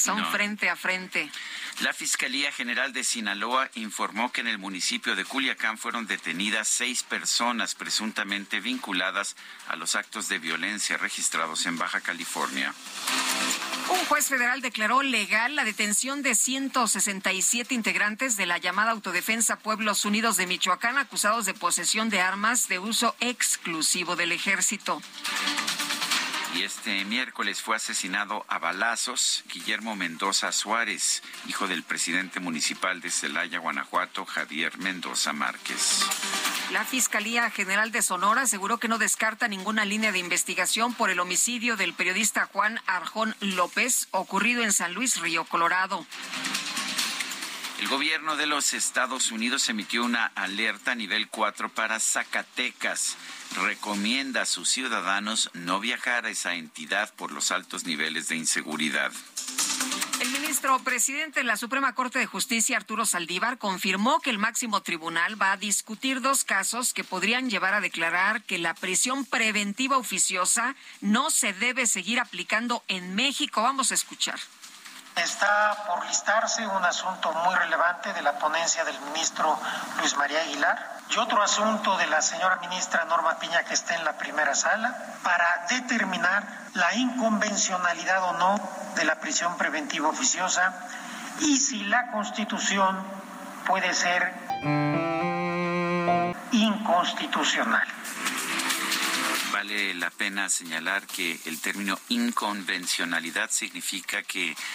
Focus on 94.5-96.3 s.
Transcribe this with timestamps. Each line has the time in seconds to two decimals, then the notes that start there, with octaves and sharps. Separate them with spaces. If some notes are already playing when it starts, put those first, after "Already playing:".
Already playing: G5
94.63 D3
94.93 E3
95.21 F3
96.08 F5